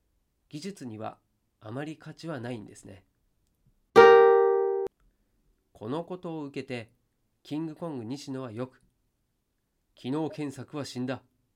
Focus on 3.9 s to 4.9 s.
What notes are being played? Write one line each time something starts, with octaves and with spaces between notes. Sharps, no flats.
G4 A#4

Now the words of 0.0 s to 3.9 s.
技術にはあまり価値はないんですね。